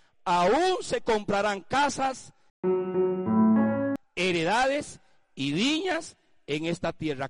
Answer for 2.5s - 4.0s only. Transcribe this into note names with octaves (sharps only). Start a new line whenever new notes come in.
F#3
F#3
A2
C#4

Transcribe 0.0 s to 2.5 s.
aún se comprarán casas,